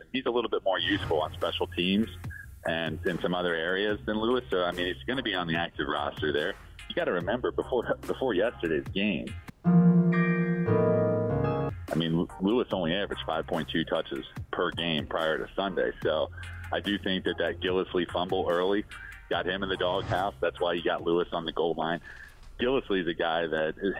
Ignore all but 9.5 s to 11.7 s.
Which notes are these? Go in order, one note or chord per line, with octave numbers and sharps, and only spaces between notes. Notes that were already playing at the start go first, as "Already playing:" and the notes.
E3 F3 G3 A#3
D6 G6 G#6 A#6 C7 D7
A2 G3 A#3 B3 D#4
C#2
G#5 D#6 E6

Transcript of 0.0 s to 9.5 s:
He's a little bit more useful on special teams and in some other areas than Lewis. So, I mean, he's going to be on the active roster there. You got to remember before before yesterday's game,